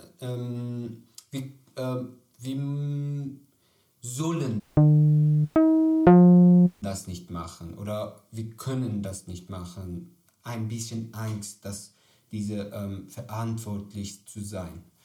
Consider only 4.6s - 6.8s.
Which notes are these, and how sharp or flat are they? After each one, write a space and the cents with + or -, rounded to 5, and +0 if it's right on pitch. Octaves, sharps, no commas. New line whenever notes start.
D3 +45
D#4 +40
F3 +30